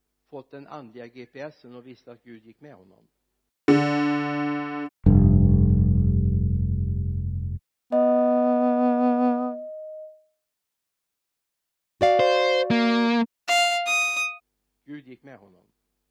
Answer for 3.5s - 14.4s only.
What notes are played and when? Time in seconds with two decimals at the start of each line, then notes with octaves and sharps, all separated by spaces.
3.68 D3
5.06 F1 G2
7.92 B3 D#5
12.01 F#4 D5 F5
12.20 C5
12.71 A#3
13.48 F5
13.86 D#6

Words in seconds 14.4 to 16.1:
Gud gick med honom.